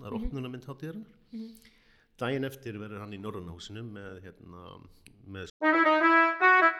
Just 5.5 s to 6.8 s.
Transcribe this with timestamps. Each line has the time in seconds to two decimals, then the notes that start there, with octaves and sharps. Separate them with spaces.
5.62 D#4
5.73 E4
5.84 D#4
6.02 E4
6.41 F#4
6.61 E4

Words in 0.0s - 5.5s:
það er opnuna mynd hátíðarinnar daginn eftir verður hann í Norrannahúsinu með, hérna, með